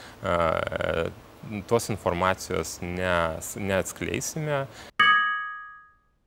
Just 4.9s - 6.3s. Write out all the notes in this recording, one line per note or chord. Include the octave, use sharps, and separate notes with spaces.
D6 D#6 G#6 A#6 C#7 F#7